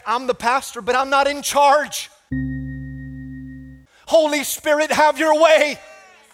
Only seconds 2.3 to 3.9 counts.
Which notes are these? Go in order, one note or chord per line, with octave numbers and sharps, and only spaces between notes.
C2 C#3 C4 A#6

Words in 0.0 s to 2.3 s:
I'm the pastor, but I'm not in charge.